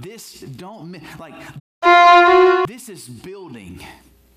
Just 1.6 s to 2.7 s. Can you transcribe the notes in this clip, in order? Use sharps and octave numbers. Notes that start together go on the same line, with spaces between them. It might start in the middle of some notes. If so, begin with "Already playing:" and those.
F4
F#4